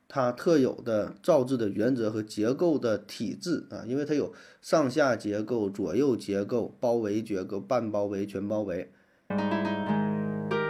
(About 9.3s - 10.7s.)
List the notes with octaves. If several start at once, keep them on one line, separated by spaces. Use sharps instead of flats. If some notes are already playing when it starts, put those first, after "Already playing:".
Already playing: G#2 G3
D#4
E4
D#4
G#2 D#3 G#3
G4 A#4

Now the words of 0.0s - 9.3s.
它特有的造字的原则和结构的体制啊，因为它有上下结构、左右结构、包围结构、半包围、全包围。